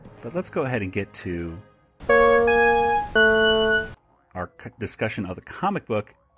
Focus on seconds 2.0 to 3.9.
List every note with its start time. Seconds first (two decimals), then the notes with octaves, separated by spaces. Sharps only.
2.09 A#3 C#5
2.47 G#5
3.15 A3 F#6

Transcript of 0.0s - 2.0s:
But let's go ahead and get to